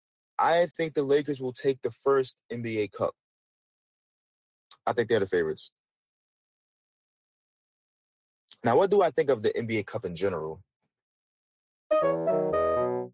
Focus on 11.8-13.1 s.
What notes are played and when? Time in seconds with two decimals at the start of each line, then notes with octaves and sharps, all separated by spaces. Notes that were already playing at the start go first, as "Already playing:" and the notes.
11.92 D#5
12.02 E2 C#5
12.27 D#3 F#3 E5
12.52 E2 D#5
12.77 B2 F#3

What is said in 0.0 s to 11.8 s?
I think the Lakers will take the first NBA Cup. I think they're the favorites. Now, what do I think of the NBA Cup in general?